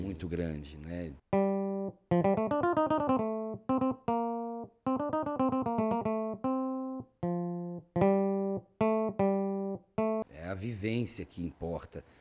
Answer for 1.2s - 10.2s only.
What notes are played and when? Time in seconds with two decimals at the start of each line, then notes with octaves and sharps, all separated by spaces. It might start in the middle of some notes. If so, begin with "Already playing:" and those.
1.33 G3
2.11 F3
2.24 G3
2.37 A3
2.51 D4
2.63 F4
2.77 D#4
2.90 D#4
3.00 D4
3.09 C4
3.19 A3
3.69 C4
3.81 C4
4.08 A#3
4.87 C4
5.00 D4
5.13 D#4
5.26 D4
5.40 C4
5.52 C4
5.66 A#3
5.78 A3
5.91 A#3
6.05 A3
6.44 C4
7.23 F3
7.96 F3
8.01 G3
8.81 A3
9.19 G3
9.98 A3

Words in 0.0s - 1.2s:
muito grande. Né?